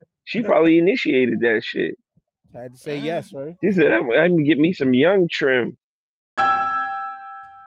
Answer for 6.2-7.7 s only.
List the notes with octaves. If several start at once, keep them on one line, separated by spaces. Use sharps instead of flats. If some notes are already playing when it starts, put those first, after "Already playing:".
G5 E6 G#6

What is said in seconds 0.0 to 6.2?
she probably initiated that shit. I had to say yes, right? He said, "I'm, I'm gonna get me some young trim."